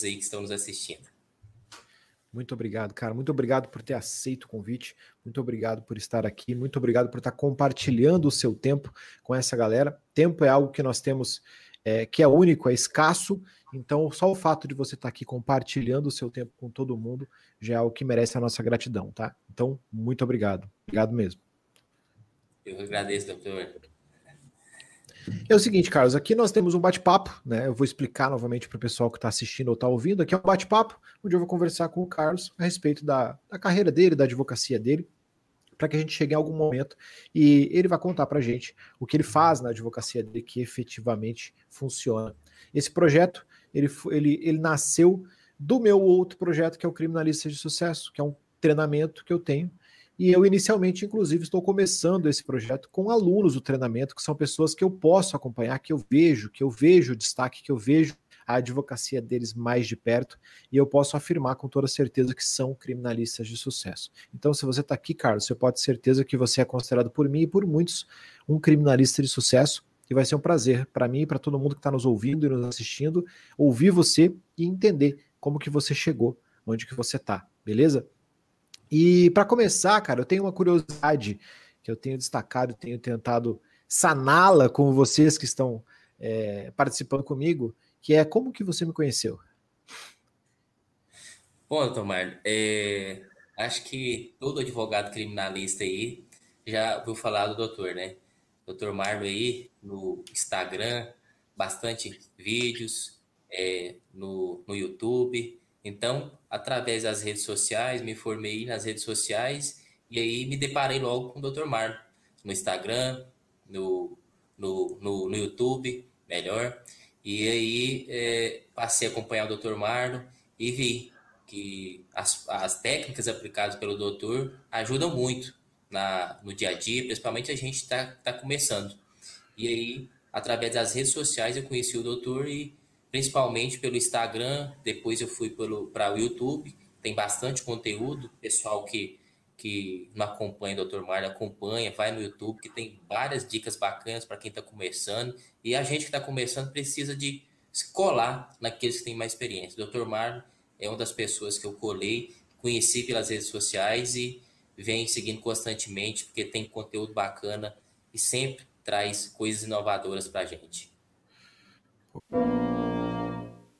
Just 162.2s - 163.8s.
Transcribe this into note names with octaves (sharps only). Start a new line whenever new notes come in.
A#1 A#3 B3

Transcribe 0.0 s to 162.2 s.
aí que estão nos assistindo. Muito obrigado, cara. Muito obrigado por ter aceito o convite. Muito obrigado por estar aqui. Muito obrigado por estar compartilhando o seu tempo com essa galera. Tempo é algo que nós temos é, que é único, é escasso. Então, só o fato de você estar aqui compartilhando o seu tempo com todo mundo já é o que merece a nossa gratidão, tá? Então, muito obrigado. Obrigado mesmo. Eu agradeço, doutor. É o seguinte, Carlos, aqui nós temos um bate-papo, né? Eu vou explicar novamente para o pessoal que está assistindo ou está ouvindo. Aqui é um bate-papo onde eu vou conversar com o Carlos a respeito da, da carreira dele, da advocacia dele, para que a gente chegue em algum momento e ele vai contar para a gente o que ele faz na advocacia dele que efetivamente funciona. Esse projeto ele, ele, ele nasceu do meu outro projeto que é o Criminalista de Sucesso, que é um treinamento que eu tenho e eu inicialmente, inclusive, estou começando esse projeto com alunos do treinamento, que são pessoas que eu posso acompanhar, que eu vejo, que eu vejo o destaque, que eu vejo a advocacia deles mais de perto, e eu posso afirmar com toda certeza que são criminalistas de sucesso. Então, se você está aqui, Carlos, você pode ter certeza que você é considerado por mim e por muitos um criminalista de sucesso, e vai ser um prazer para mim e para todo mundo que está nos ouvindo e nos assistindo, ouvir você e entender como que você chegou, onde que você está, beleza? E para começar, cara, eu tenho uma curiosidade que eu tenho destacado, tenho tentado saná-la com vocês que estão é, participando comigo, que é como que você me conheceu? Bom, Tomar, é, acho que todo advogado criminalista aí já ouviu falar do doutor, né? Doutor Marlon aí no Instagram, bastante vídeos é, no, no YouTube, então, através das redes sociais, me formei nas redes sociais e aí me deparei logo com o Dr. Marlon no Instagram, no, no, no, no YouTube, melhor. E aí é, passei a acompanhar o Dr. Marlon e vi que as, as técnicas aplicadas pelo doutor ajudam muito na, no dia a dia, principalmente a gente está tá começando. E aí, através das redes sociais, eu conheci o doutor e principalmente pelo Instagram, depois eu fui para o YouTube, tem bastante conteúdo, pessoal que, que não acompanha o Dr. Mário acompanha, vai no YouTube, que tem várias dicas bacanas para quem está começando, e a gente que está começando precisa de se colar naqueles que têm mais experiência. O Dr. Mário é uma das pessoas que eu colei, conheci pelas redes sociais e vem seguindo constantemente, porque tem conteúdo bacana e sempre traz coisas inovadoras para a gente. Pô,